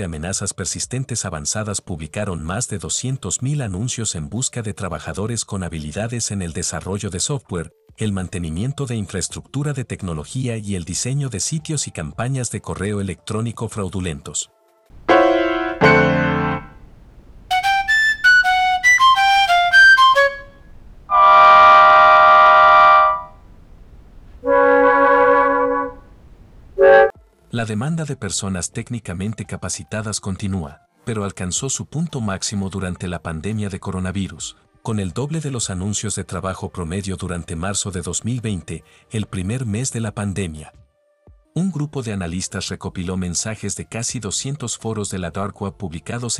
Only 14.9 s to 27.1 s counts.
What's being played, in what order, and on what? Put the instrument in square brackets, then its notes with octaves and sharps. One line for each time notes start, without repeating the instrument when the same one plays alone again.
[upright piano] E4 F4 C5 C#5 E5 F#5
F2 D3 A3 C5 F#6 C#7
[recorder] F#5
G5
A6
F#6
F#5
B6
C6
G5
F5
G6
C6
C#5
[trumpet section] D#5 F5 G5 B5 C6 D6
[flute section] C#4 B4
G4 A4 C#5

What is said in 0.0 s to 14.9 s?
amenazas persistentes avanzadas publicaron más de 200.000 anuncios en busca de trabajadores con habilidades en el desarrollo de software, el mantenimiento de infraestructura de tecnología y el diseño de sitios y campañas de correo electrónico fraudulentos.